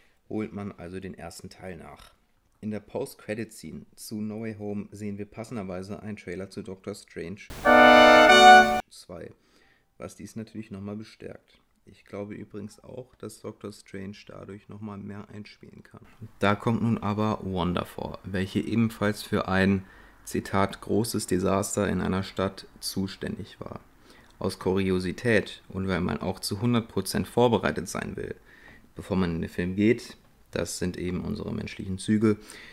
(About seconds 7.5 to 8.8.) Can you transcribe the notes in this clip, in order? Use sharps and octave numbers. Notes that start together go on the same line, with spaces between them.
B3 D#4 A4 D5 F5 F#5
A3 F#4 D5 F#5